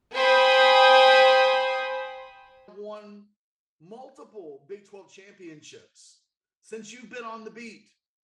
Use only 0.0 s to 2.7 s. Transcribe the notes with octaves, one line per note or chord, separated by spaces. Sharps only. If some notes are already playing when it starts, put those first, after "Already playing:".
C5 G5 G#5 B5 D#6